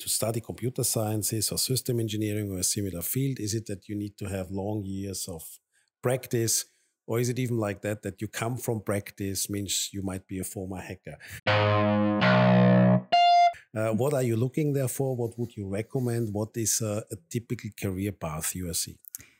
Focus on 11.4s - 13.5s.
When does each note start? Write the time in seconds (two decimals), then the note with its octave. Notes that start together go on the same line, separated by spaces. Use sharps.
11.48 G#2
12.21 B1
13.13 F5